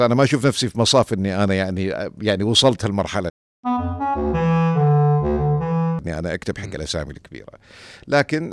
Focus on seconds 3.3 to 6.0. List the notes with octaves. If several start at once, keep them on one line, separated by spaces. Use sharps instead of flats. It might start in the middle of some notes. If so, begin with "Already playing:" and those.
B3
F2
C#4
D2
E3
D3
D2
D3
E3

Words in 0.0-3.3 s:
أنا ما أشوف نفسي في مصاف إني أنا يعني يعني وصلت هالمرحلة